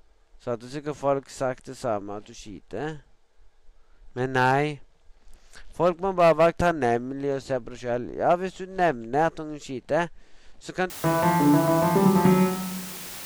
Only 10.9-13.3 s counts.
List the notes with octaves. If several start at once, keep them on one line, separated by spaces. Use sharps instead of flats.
E3
F3
D3
E3
E3
F3
G3
F#3
F3
F#3